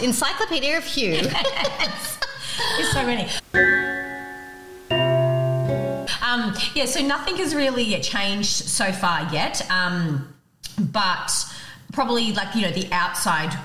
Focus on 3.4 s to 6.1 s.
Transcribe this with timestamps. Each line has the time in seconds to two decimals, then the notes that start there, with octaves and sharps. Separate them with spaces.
3.54 C#4 F#4 G6 A6 B6
4.90 C3 F4 E5 F7
5.65 G3 C#4